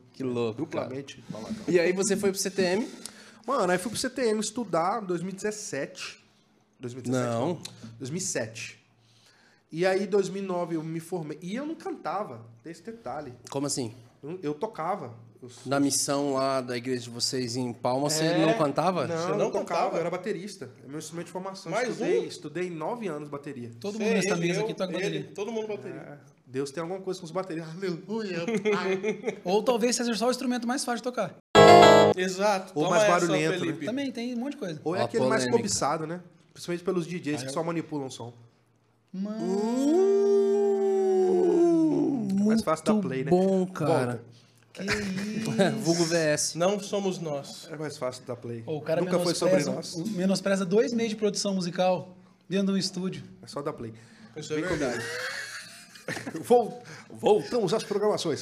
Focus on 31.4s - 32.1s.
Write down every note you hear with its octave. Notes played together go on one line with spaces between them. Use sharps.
G#2 D#3 E4
F4
D4 E4